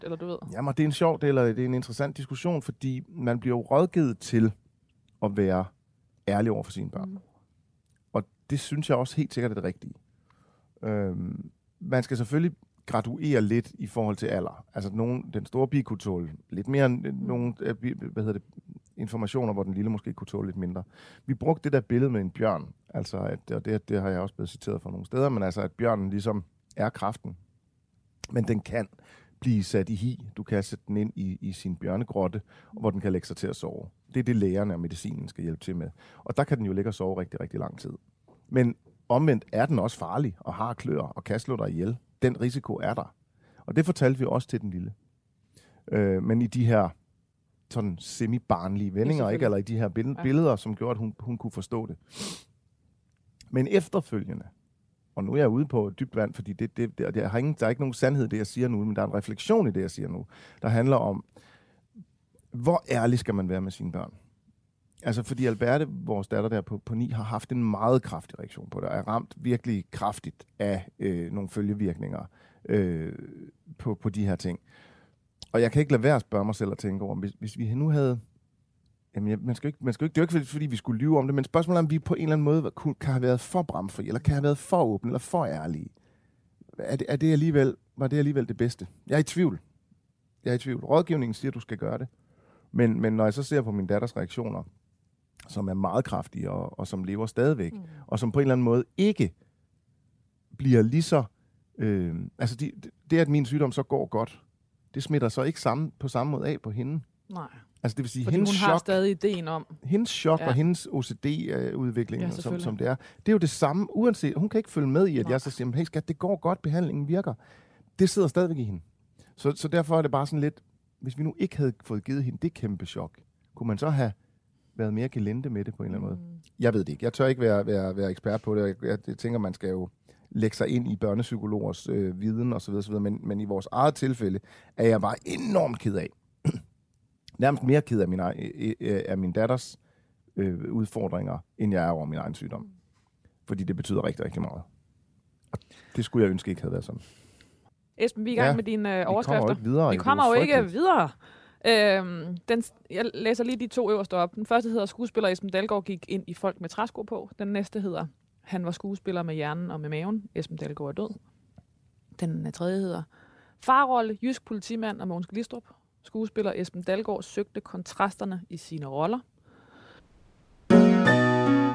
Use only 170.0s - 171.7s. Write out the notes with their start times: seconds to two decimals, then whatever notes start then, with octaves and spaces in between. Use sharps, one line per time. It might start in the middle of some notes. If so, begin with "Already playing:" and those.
170.70 F#3 G#3 A#3
171.05 B2 D#4 F#4 D#5 A6
171.46 C#4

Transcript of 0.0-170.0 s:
Eller du ved? Jamen, det er en sjov, det, eller det er en interessant diskussion, fordi man bliver jo rådgivet til at være ærlig over for sine børn. Mm. Og det synes jeg også helt sikkert er det rigtige. Øhm, man skal selvfølgelig graduere lidt i forhold til alder. Altså, nogen, den store pige kunne tåle lidt mere end mm. nogle øh, hvad hedder det, informationer, hvor den lille måske kunne tåle lidt mindre. Vi brugte det der billede med en bjørn, altså, at, og det, det har jeg også blevet citeret fra nogle steder, men altså, at bjørnen ligesom er kraften, men den kan blive sat i hi. Du kan sætte den ind i, i sin bjørnegrotte, hvor den kan lægge sig til at sove. Det er det, lægerne og medicinen skal hjælpe til med. Og der kan den jo ligge og sove rigtig, rigtig lang tid. Men omvendt er den også farlig og har klør og kan slå dig ihjel. Den risiko er der. Og det fortalte vi også til den lille. Øh, men i de her sådan semi-barnlige vendinger, ikke? eller i de her bill- Ja. billeder, som gjorde, at hun, hun kunne forstå det. Men efterfølgende, og nu er jeg ude på dybt vand, fordi det, det, det, der, har ingen, der er ikke nogen sandhed i det, jeg siger nu, men der er en refleksion i det, jeg siger nu, der handler om, hvor ærlig skal man være med sine børn? Altså, fordi Alberte, vores datter der på, på 9, har haft en meget kraftig reaktion på det, og er ramt virkelig kraftigt af øh, nogle følgevirkninger øh, på, på de her ting. Og jeg kan ikke lade være at spørge mig selv og tænke over, hvis, hvis vi nu havde... Jamen, man skal ikke, man skal ikke, det er jo ikke, fordi vi skulle lyve om det, men spørgsmålet er, om vi på en eller anden måde kunne, kan have været for bramfri, eller kan have været for åbne, eller for ærlige. Er det, er det alligevel, var det alligevel det bedste? Jeg er i tvivl. Jeg er i tvivl. Rådgivningen siger, at du skal gøre det. Men, men når jeg så ser på min datters reaktioner, som er meget kraftige og, og som lever stadigvæk, mm. og som på en eller anden måde ikke bliver lige så... Øh, altså, de, det, at min sygdom så går godt, det smitter så ikke samme, på samme måde af på hende. Nej. Altså det vil sige, Fordi hendes hun chok, har stadig ideen om, hendes chok Ja. og hendes OCD-udvikling, Ja, ja, som, som det er, det er jo det samme, uanset, hun kan ikke følge med i, at Nej. jeg så siger, hey skat, det går godt, behandlingen virker. Det sidder stadigvæk i hende. Så, så derfor er det bare sådan lidt, hvis vi nu ikke havde fået givet hende det kæmpe chok, kunne man så have været mere gelente med det på en eller anden Mm. måde? Jeg ved det ikke. Jeg tør ikke være, være, være ekspert på det. Jeg, jeg, jeg tænker, man skal jo lægge sig ind i børnepsykologers øh, viden osv., osv. Men, men i vores eget tilfælde er jeg bare enormt ked af, nærmest mere ked af min, af min datters øh, udfordringer, end jeg er over min egen sygdom. Fordi det betyder rigtig, rigtig meget. Og det skulle jeg ønske ikke havde været sådan. Esben, vi er i gang Ja, med dine øh, Vi kommer overskrifter. jo ikke videre. Vi er kommer jo ikke videre. Øhm, den, jeg læser lige de to øverste op. Den første hedder, skuespiller Esben Dalgaard gik ind i folk med træsko på. Den næste hedder, han var skuespiller med hjernen og med maven. Esben Dalgaard er død. Den øh, tredje hedder, farrolle, jysk politimand og Mogens Glistrup. Skuespiller Esben Dalgaard søgte kontrasterne i sine roller.